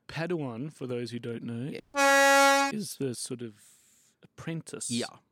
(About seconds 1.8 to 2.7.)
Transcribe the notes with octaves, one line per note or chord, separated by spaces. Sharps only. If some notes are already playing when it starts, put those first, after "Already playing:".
C#4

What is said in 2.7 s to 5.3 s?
is the sort of apprentice Yeah.